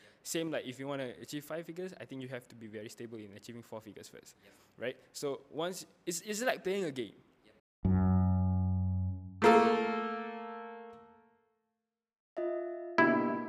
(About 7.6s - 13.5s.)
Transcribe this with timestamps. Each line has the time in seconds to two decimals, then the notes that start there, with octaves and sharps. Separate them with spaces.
7.85 F#2
9.42 A3 A#3 A4
12.37 F4 D#5 E5
12.98 B2 D3 A#3 E4 G4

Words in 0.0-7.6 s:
Same like if you want to achieve five figures, I think you have to be very stable in achieving four figures first, right? So once it's, it's like playing a game.